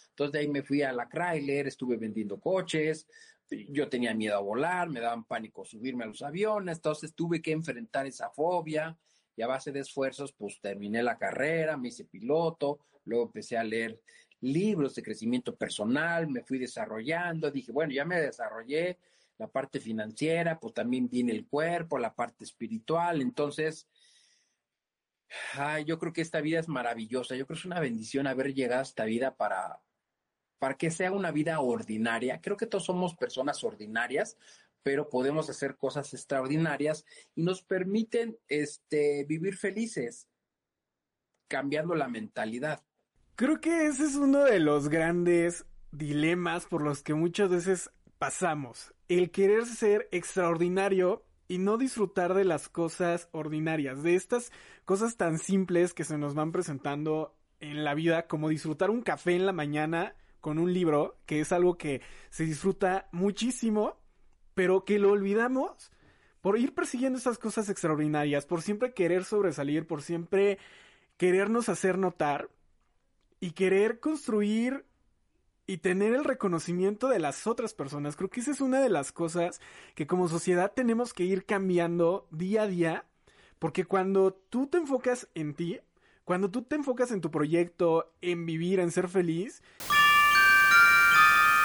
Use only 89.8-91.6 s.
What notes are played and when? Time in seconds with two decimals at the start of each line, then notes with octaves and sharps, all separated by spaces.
89.90 D6 A6 D7 F7
90.31 G6 D7 G7
90.71 F6 A#6 D7
91.11 D#6 A6 D#7 G7